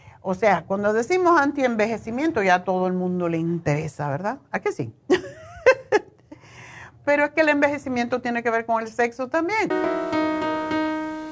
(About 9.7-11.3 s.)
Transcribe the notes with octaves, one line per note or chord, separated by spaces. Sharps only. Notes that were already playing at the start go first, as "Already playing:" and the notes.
Already playing: D#4 F#4
E4
D#4
D#4
D#4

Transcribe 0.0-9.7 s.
O sea, cuando decimos anti-envejecimiento ya a todo el mundo le interesa, ¿verdad? ¿A qué sí? Pero es que el envejecimiento tiene que ver con el sexo también.